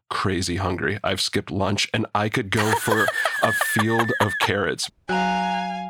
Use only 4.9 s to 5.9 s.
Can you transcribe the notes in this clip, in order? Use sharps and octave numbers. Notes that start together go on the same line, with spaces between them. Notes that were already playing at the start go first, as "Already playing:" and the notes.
F#3 F5 G#5 A#5 F#6